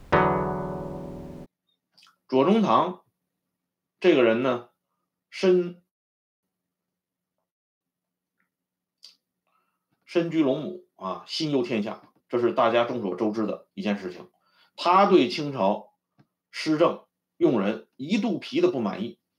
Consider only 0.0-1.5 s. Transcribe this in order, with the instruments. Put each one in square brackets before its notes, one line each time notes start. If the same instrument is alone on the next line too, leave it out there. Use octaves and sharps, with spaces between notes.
[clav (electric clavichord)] E2 D3 F#3 B3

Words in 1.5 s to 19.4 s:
左宗棠这个人呢，身身居龙母啊，心忧天下，这是大家众所周知的一件事情。他对清朝施政用人一肚皮的不满意，